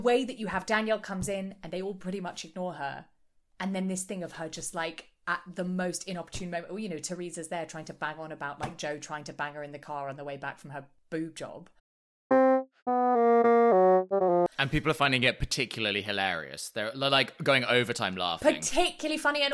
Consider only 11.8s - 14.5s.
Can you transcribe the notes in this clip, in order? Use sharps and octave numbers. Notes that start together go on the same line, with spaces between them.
C4
B3
A#3
A#3
F#3
G3
F#3
F3